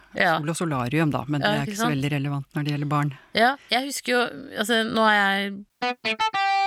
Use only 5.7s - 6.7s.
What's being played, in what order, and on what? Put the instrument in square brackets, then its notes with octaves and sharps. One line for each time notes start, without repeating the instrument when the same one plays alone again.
[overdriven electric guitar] B3
A3
A4
G4